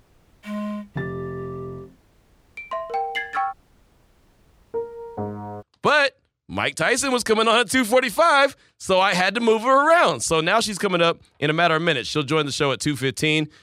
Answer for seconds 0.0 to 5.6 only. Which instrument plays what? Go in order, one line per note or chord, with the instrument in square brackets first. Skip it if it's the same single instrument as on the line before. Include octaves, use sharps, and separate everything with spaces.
[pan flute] G#3
[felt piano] F1 A6 [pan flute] G4
[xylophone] D7
E5 C6
A#4 G5
G#6 A6 C7 F#7
G5 C#6 E6 F6 G#6 A6
[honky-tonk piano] A#4
G#2